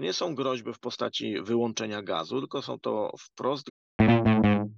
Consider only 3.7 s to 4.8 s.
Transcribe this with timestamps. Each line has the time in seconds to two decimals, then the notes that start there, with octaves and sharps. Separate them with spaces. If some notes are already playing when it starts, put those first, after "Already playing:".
4.00 A2
4.08 A#2
4.26 A2
4.44 G#2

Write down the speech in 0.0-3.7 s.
nie są groźby w postaci wyłączenia gazu, tylko są to wprost